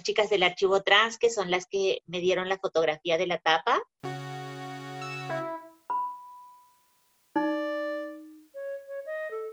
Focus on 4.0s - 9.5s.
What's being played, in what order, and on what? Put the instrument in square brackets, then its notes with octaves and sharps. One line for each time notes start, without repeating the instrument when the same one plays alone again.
[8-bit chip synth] C#3 F#4
[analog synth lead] E6
E4
[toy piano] B5
[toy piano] D#4 [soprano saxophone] D5
[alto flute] C#5
C#5
D#5
A4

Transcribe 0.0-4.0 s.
chicas del archivo trans, que son las que me dieron la fotografía de la tapa,